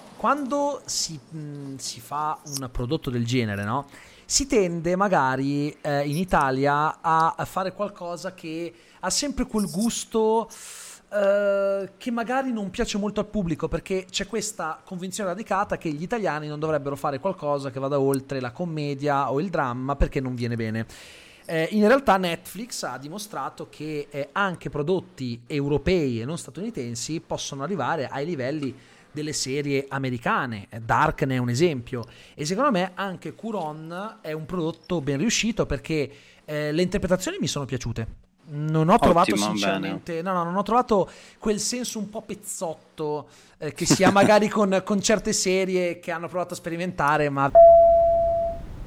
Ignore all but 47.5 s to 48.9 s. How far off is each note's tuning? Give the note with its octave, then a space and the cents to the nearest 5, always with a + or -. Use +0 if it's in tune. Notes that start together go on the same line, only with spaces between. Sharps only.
E5 +35